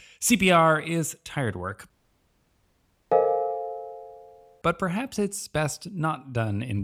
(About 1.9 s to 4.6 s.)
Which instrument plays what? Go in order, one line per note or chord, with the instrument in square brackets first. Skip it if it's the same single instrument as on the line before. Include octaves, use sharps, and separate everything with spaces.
[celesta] A4 A#4 C5 D#5 F5 G#5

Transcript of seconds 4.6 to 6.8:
but perhaps it's best not done in